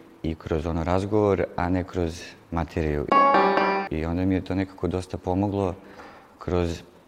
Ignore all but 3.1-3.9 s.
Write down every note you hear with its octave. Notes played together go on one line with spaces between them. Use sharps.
C#4
G3
G3